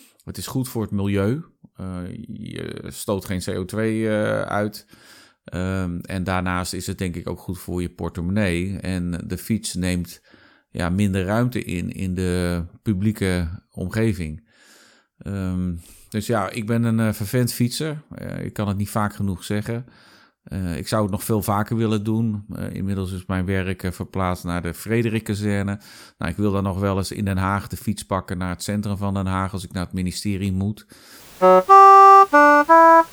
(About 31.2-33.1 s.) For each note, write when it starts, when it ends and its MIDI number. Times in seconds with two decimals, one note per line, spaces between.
31.42 31.59 54
31.69 32.22 67
32.33 32.61 62
32.69 33.00 64